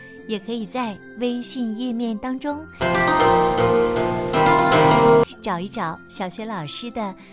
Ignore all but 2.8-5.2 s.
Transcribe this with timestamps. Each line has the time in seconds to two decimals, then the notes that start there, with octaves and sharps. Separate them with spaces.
2.81 C3 F3 C5
2.94 G4
3.07 D#4
3.19 A#2 F3 C4
3.58 A#2 F3
3.96 C3 F3
4.33 C3 D#3 G3 C4
4.46 F4
4.59 F4
4.71 C3 D#3 G3 C4
4.91 A#3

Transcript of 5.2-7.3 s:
找一找小学老师的